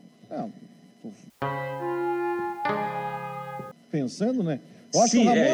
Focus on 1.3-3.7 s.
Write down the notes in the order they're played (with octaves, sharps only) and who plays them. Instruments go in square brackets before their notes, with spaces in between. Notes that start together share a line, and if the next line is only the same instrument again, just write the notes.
[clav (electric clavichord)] C#3 [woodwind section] C5 B5 [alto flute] G#5
[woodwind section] F4
[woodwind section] C#3 F3 G#4 [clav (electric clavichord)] G#3 D4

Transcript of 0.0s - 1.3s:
Não. Não, tô